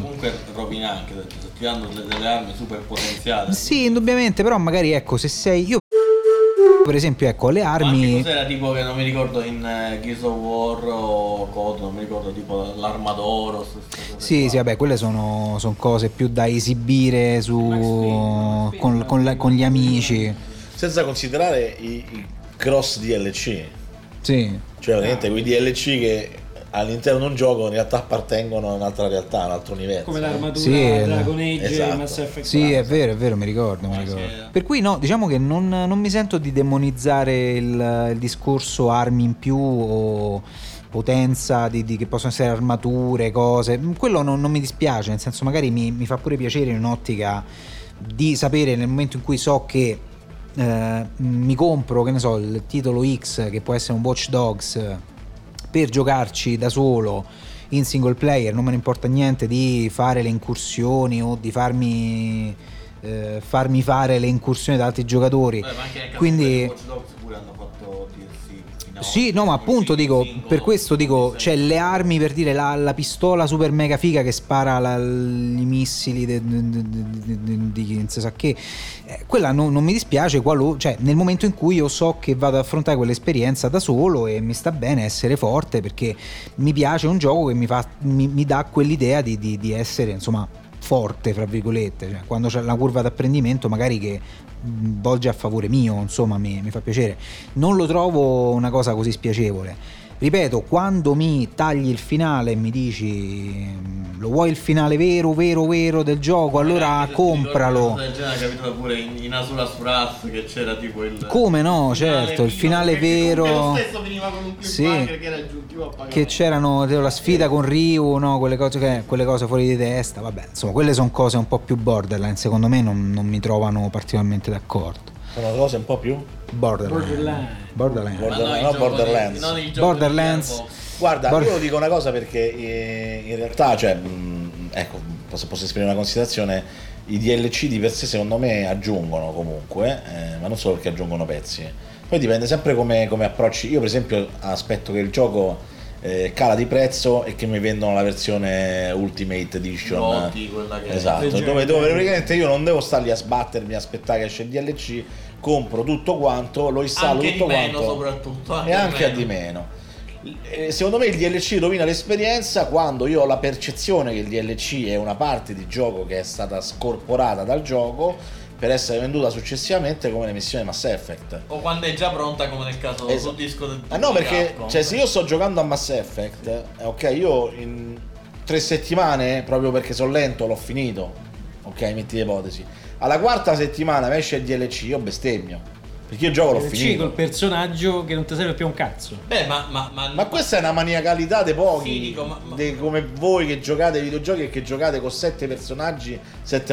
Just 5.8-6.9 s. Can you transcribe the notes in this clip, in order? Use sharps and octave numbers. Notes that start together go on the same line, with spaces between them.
A4
A4
G4
F#4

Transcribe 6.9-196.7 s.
per esempio, ecco, le Ma armi cos'era tipo che non mi ricordo in eh, Gears of War o COD, non mi ricordo tipo l'arma d'oro. queste cose. Sì, sì, vabbè, quelle sono, sono cose più da esibire su, con, con la- con gli amici. Senza considerare i, i cross DLC. Sì. Cioè, veramente quei DLC che all'interno di un gioco in realtà appartengono a un'altra realtà, a un altro universo. Come l'armatura Sì, eh, Dragon Age esatto. e Mass Effect Sì, è vero, è vero, mi ricordo, mi ricordo. Per cui no, diciamo che non, non mi sento di demonizzare il, il discorso armi in più o potenza di, di- che possono essere armature, cose. Quello non, non mi dispiace, nel senso magari mi, mi fa pure piacere in un'ottica di sapere nel momento in cui so che eh, mi compro, che ne so, il titolo X che può essere un Watch Dogs eh, per giocarci da solo in single player, non me ne importa niente di fare le incursioni o di farmi, eh, farmi fare le incursioni da altri giocatori. Quindi Sì, no, ma appunto dico, per questo dico, c'è le armi per dire la, la pistola super mega figa che spara la- i missili di non si sa che, eh, quella non, non mi dispiace qualo- cioè, nel momento in cui io so che vado ad affrontare quell'esperienza da solo e mi sta bene essere forte perché mi piace un gioco che mi, fa, mi, mi dà quell'idea di, di- di essere insomma forte, fra virgolette, cioè, quando c'è la curva d'apprendimento magari che volge a favore mio, insomma mi, mi fa piacere. Non lo trovo una cosa così spiacevole. Ripeto, quando mi tagli il finale e mi dici mh, lo vuoi il finale vero, vero, vero del gioco, allora compralo. Del genere è capitato pure in, in Asura Suras che c'era tipo il Come no, certo, il finale vero. Lo stesso veniva con un Sì. che era aggiuntivo a pagamento. che c'erano la sfida con Ryu, no? quelle, cose che- quelle cose fuori di testa, vabbè, insomma, quelle sono cose un po' più borderline, secondo me non, non mi trovano particolarmente d'accordo. Sono cose un po' più Borderline. Borderline. Borderline. Borderline, no, Borderlands. Borderlands. Guarda, Bor- io dico una cosa perché eh, in realtà, cioè, mh, ecco, posso, posso esprimere una considerazione, i DLC di per sé secondo me aggiungono comunque, eh, ma non solo perché aggiungono pezzi. Poi dipende sempre come, come approcci. Io per esempio aspetto che il gioco eh, cala di prezzo e che mi vendono la versione Ultimate Edition. Quella che Esatto, dove, dove praticamente io non devo star lì a sbattermi, aspettare che esce il DLC, compro tutto quanto, lo installo Anche tutto meno quanto soprattutto. e anche a di meno. Eh, Secondo me il DLC rovina l'esperienza quando io ho la percezione che il DLC è una parte di gioco che è stata scorporata dal gioco per essere venduta successivamente come le missioni Mass Effect. O quando è già pronta come nel caso Esatto. sul disco del Ah no, perché cioè, se io sto giocando a Mass Effect, eh, ok, io in tre settimane, proprio perché sono lento, l'ho finito. Ok, metti l'ipotesi. Alla quarta settimana mi esce il DLC, io bestemmio. Perché io gioco l'ho DLC finito. col personaggio che non ti serve più un cazzo. Beh, ma, ma, ma, Ma questa è una maniacalità dei pochi, Sì, dico, ma- ma- dei- come voi che giocate ai videogiochi e che giocate con sette personaggi sette